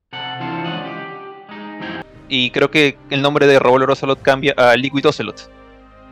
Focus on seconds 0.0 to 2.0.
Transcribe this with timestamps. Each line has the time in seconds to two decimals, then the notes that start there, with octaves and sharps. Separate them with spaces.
0.13 C3 A4 F#5
0.40 E3 D4 F4 A4 C5
0.64 C#2 C#4 D4 D#5 F#5
0.85 G4
1.49 G#3 D#4
1.80 F#2 E3 C4 G4 G5 G#5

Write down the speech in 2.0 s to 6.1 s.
Y creo que el nombre de Revolver Ocelot cambia a Liquid Ocelot.